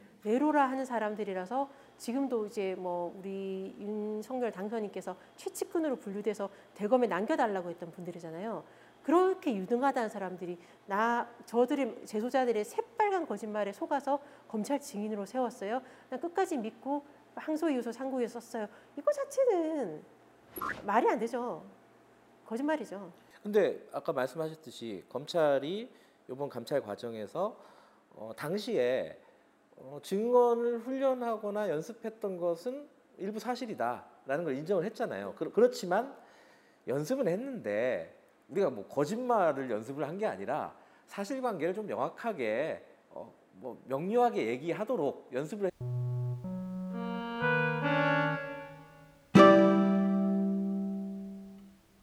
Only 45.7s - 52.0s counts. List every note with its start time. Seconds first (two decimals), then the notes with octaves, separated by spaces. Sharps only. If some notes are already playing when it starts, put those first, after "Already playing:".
45.81 B2
46.44 F#3
46.92 A#3
47.42 D#3 B4
47.82 C#4 D4
49.35 G3 E4 G4 D5